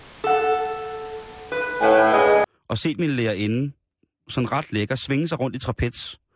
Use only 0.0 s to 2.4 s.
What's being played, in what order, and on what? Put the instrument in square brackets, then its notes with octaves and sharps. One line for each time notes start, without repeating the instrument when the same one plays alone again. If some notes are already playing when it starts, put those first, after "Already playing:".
[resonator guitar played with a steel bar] A4 F#5
B4
[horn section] A2 [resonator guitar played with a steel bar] B4 F#5 G#5
[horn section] G2 C#3 G#3